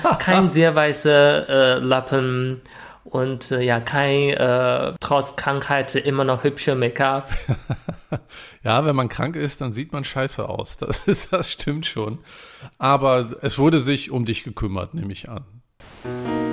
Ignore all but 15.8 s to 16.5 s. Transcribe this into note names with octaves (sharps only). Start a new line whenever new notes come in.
B2
A#3 D#4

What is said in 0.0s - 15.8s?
kein sehr weiße äh, Lappen und äh, ja, kein äh, trotz Krankheit immer noch hübsche Make-up. Ja, wenn man krank ist, dann sieht man scheiße aus. Das, ist, das stimmt schon. Aber es wurde sich um dich gekümmert, nehme ich an.